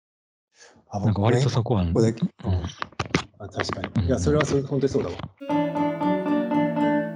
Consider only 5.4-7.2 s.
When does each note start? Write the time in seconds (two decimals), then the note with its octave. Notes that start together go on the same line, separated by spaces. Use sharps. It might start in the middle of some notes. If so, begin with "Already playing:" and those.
Already playing: C#4
5.49 E3 D4
5.75 G#3 D4
6.01 F#3 D4
6.26 A#3 D4
6.51 E3 D4
6.76 A3 D4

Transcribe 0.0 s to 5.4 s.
あなんか割とそこは、うんここであ確かに。いや、それはそれ本当にそうだわ。